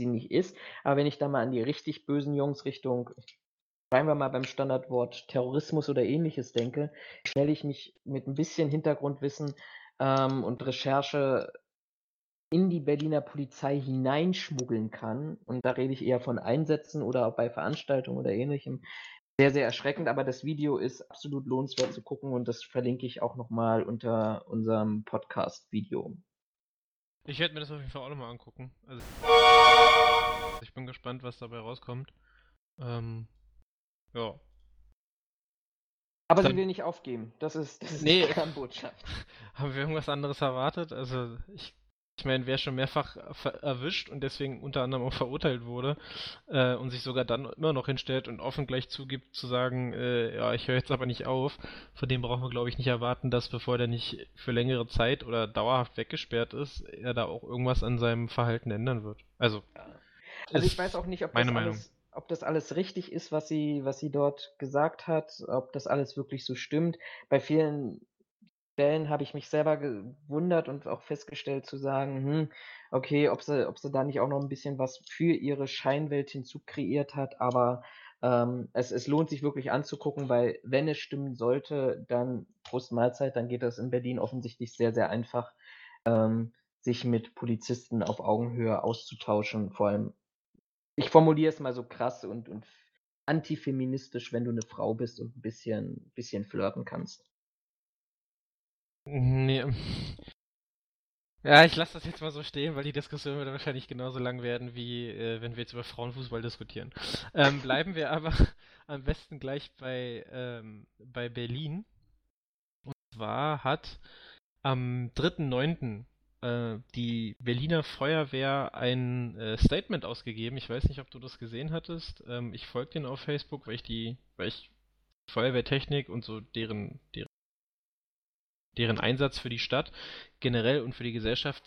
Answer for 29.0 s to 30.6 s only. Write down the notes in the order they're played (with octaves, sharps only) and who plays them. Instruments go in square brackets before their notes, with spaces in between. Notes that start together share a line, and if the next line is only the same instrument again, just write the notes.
[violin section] A#4 D#5 F#5 C#6 D6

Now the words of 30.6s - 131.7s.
ich bin gespannt, was dabei rauskommt. Ähm, ja. Aber Dann, sie will nicht aufgeben. Das ist, das ist nee, die Botschaft. Haben wir irgendwas anderes erwartet? Also ich ich meine, wer schon mehrfach erwischt und deswegen unter anderem auch verurteilt wurde äh, und sich sogar dann immer noch hinstellt und offen gleich zugibt, zu sagen, äh, ja, ich höre jetzt aber nicht auf, von dem brauchen wir, glaube ich, nicht erwarten, dass bevor der nicht für längere Zeit oder dauerhaft weggesperrt ist, er da auch irgendwas an seinem Verhalten ändern wird. Also, also ich weiß auch nicht, ob das, alles, ob das alles richtig ist, was sie, was sie dort gesagt hat, ob das alles wirklich so stimmt. Bei vielen Stellen habe ich mich selber gewundert und auch festgestellt zu sagen, hm, okay, ob sie, ob sie da nicht auch noch ein bisschen was für ihre Scheinwelt hinzukreiert hat, aber ähm, es, es lohnt sich wirklich anzugucken, weil wenn es stimmen sollte, dann Prost Mahlzeit, dann geht das in Berlin offensichtlich sehr, sehr einfach, ähm, sich mit Polizisten auf Augenhöhe auszutauschen. Vor allem, ich formuliere es mal so krass und, und antifeministisch, wenn du eine Frau bist und ein bisschen, bisschen flirten kannst. Nee. Ja, ich lasse das jetzt mal so stehen, weil die Diskussion wird wahrscheinlich genauso lang werden, wie äh, wenn wir jetzt über Frauenfußball diskutieren. Ähm, bleiben wir aber am besten gleich bei, ähm, bei Berlin. Und zwar hat am 3.9. Äh, die Berliner Feuerwehr ein äh, Statement ausgegeben. Ich weiß nicht, ob du das gesehen hattest. Ähm, ich folge denen auf Facebook, weil ich die, weil ich Feuerwehrtechnik und so deren, deren deren Einsatz für die Stadt generell und für die Gesellschaft